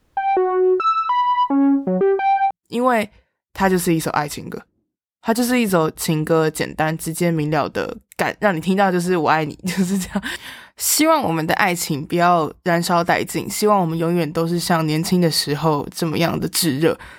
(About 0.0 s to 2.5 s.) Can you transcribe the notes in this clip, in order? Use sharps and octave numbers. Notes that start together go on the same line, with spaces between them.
G5
F#4
E6
B5
C#4
F#3
G4
G5